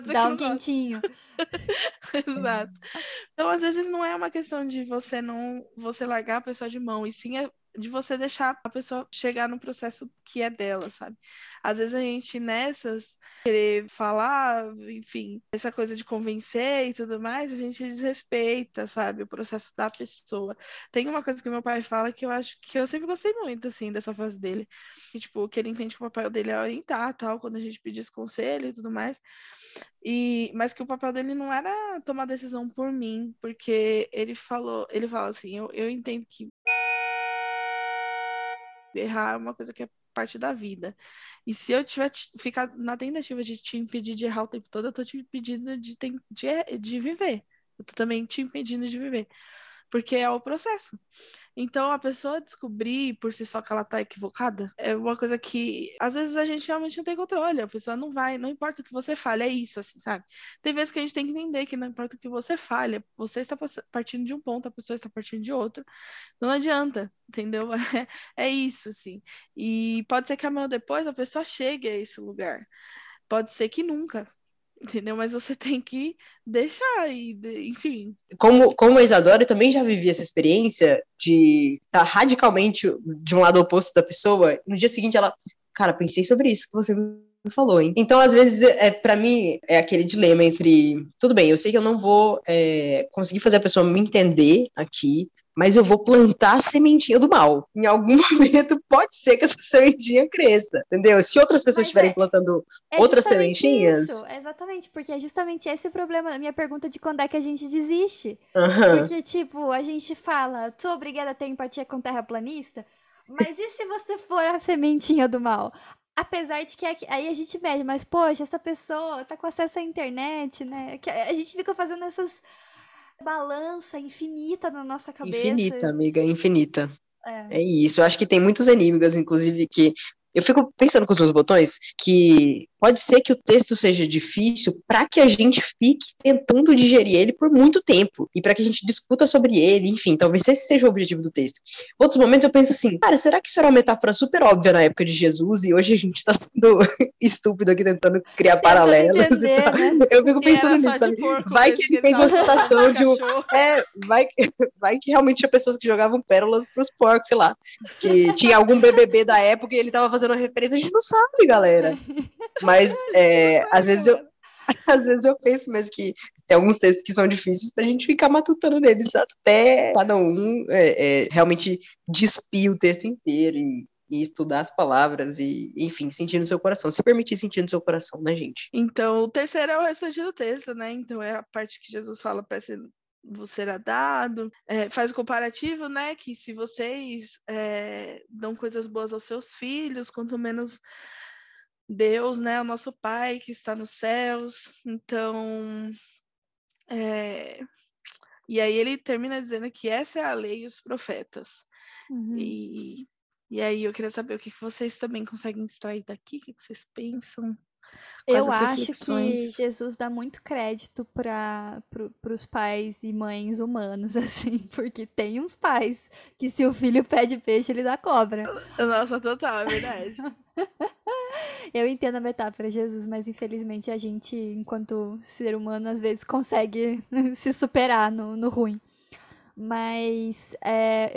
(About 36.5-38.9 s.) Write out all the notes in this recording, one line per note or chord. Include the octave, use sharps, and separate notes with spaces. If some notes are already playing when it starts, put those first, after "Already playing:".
A#4 F#5 D#7